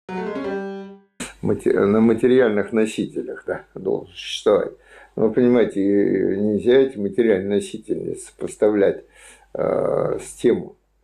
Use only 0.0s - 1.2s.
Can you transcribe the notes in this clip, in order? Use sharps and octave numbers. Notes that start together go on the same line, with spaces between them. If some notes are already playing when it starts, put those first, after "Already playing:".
F#3
A3
G#3
C#4
G3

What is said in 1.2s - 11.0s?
на материальных носителях, да, должен существовать. Вы понимаете, нельзя эти материальные носители сопоставлять э, с тем